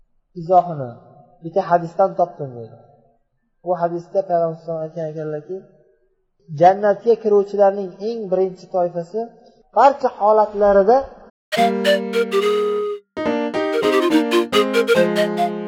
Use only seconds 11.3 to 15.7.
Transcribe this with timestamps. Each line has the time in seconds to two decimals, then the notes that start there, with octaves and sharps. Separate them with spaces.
11.52 D#5
11.57 G3 A#3 F5
11.85 D5
12.13 A#4
12.32 G4
12.41 G#4
13.17 D#4
13.25 A#3 D4
13.54 D#4 G4
13.73 A#4
13.82 C4 D#4 G#4
13.92 G4
14.01 F4
14.10 A#3 D4 D#4
14.32 F4
14.52 G#3 C4 G#4
14.74 A#4
14.88 A#4
14.95 F3 G#3 C5
15.16 D#5
15.38 F5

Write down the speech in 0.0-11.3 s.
izohini bitta hadisdan topdim deydi bu hadisda payg'ambar alayhisalom aytgan ekanlarki jannatga kiruvchilarning eng birinchi toifasi barcha holatlarida